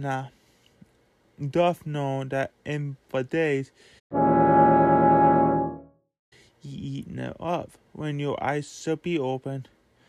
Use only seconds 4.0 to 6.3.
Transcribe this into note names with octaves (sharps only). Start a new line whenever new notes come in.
D#2 A#2 E3 G#3 C#4